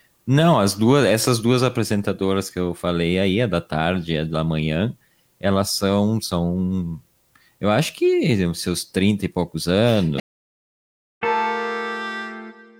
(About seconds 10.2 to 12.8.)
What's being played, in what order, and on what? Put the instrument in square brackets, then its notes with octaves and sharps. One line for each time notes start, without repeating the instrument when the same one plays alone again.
[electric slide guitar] A3 F4 A4 [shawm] G4 [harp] A#4 A5